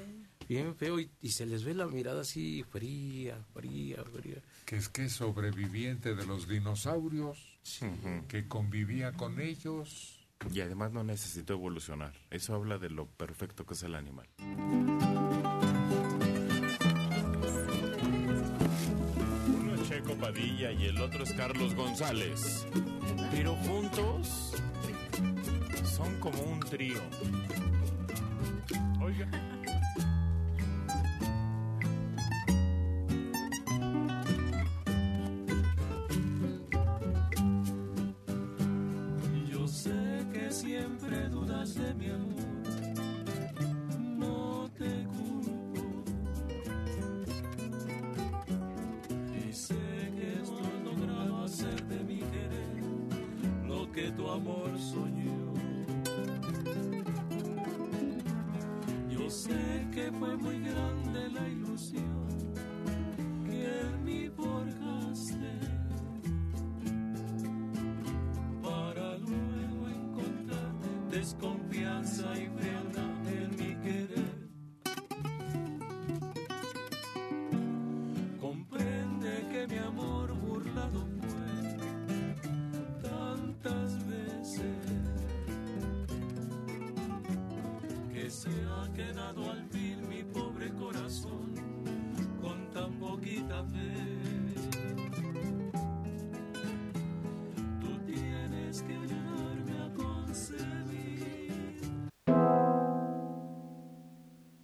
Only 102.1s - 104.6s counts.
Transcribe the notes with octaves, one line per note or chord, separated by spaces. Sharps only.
E3 B3 C4 G#4 C5 E5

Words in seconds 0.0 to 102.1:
bien feo y, y se les ve la mirada así fría, fría, fría. que es que es sobreviviente de los dinosaurios, que convivía con ellos. Y además no necesitó evolucionar. Eso habla de lo perfecto que es el animal. Padilla y el otro es Carlos González. Pero juntos son como un trío. Oiga. Yo sé que siempre dudas de mi amor, que tu amor soñó. Yo sé que fue muy grande la ilusión que en mí forjaste para luego encontrar desconfianza y frialdad al fin mi pobre corazón con tan poquita fe. Tú tienes que ayudarme a concebir